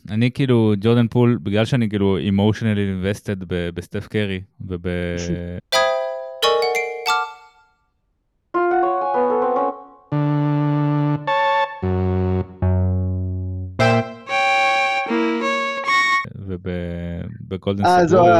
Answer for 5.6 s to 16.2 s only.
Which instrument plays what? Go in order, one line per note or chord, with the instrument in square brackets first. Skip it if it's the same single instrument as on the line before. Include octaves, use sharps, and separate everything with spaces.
[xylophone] C5 E5 G5 B5 D#6 G#6
A4 A#4 D5 D#5 G#5 C#6
F#5
C7 D7
F#5 A5 D6 F6
[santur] F4
F#5
C#5
G#5
B3
A4
C4
C#4
[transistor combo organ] D3
C#5 A5
F#2
[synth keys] F#2
A#2 C5 E5 G5 E6
[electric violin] C#5 G5
A#3 E4
C#5
C#6 A#6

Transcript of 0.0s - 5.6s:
אני כאילו, ג'ורדן פול, בגלל שאני כאילו emotionally invested בסטף קרי